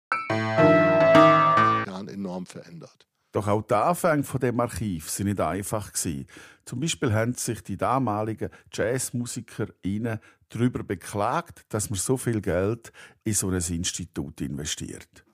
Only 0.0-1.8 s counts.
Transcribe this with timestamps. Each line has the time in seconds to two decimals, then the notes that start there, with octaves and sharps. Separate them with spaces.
0.12 E6 C#7 D7
0.30 A2
0.58 G2 D#3 F3 E5
1.01 A1
1.15 D#3 D6
1.57 A2